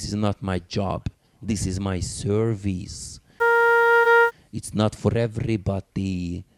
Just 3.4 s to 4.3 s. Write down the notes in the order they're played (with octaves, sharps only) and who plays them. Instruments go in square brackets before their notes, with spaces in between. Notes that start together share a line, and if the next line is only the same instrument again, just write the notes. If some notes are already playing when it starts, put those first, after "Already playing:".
Already playing: [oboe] A#4
A#4